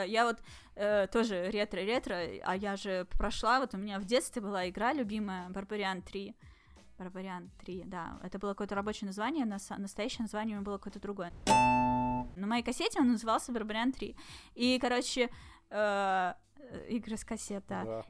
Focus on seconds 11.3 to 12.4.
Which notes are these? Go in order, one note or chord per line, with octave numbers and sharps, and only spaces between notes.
B2 C#5 A5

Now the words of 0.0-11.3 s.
Я вот э, тоже ретро-ретро, а я же прошла, вот у меня в детстве была игра любимая, Barbarian 3. Барбариан 3, да. Это было какое-то рабочее название, на настоящее название было какое-то другое.